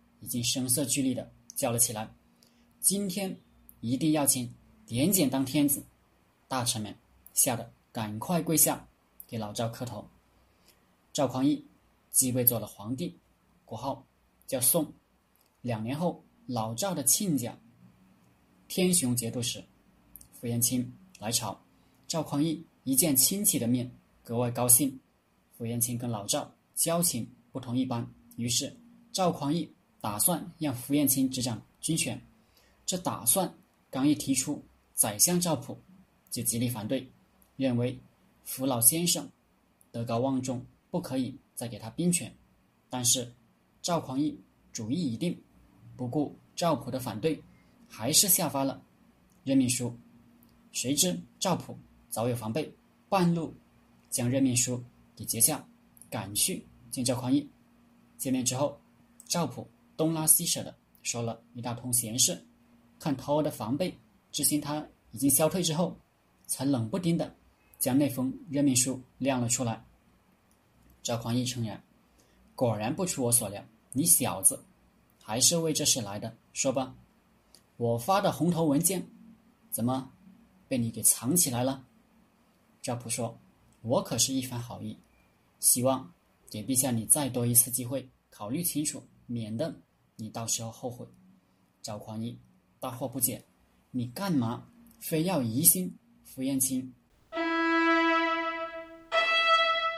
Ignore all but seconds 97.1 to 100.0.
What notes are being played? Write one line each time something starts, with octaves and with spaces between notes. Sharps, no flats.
E4
E5